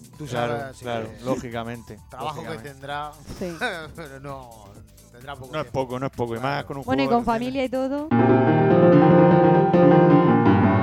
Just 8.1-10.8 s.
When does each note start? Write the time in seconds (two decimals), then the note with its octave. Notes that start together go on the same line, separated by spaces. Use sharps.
8.11 A#2
8.19 C3
8.29 C3
8.47 D#3
8.59 G3
8.70 F3
8.82 F3
8.92 D3
9.02 D#3
9.10 F3
9.18 D#3
9.31 F3
9.44 D#3
9.55 G3
9.73 F3
9.82 D3
9.91 D#3
10.10 D3
10.28 A#2
10.46 G2
10.63 A2